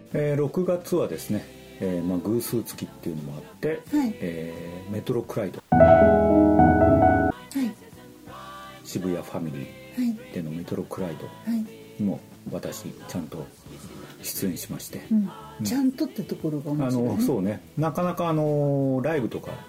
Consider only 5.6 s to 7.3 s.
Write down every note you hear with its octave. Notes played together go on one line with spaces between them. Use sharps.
E2 F#5
E5
F#5
G#3
D#4
E2 F#5
E5
C#3
F#5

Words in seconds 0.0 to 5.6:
えー6月はですね、えーまあ、偶数月っていうのもあって、はい。えーメトロクライド。